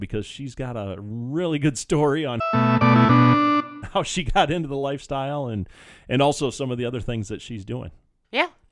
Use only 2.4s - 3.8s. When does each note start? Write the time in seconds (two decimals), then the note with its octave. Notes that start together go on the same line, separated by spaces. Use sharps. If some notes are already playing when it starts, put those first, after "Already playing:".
Already playing: E5
2.53 B2 A3
2.81 B2 A3 D5
2.96 E4
3.09 B2 D4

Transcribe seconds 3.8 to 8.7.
how she got into the lifestyle and and also some of the other things that she's doing. Yeah.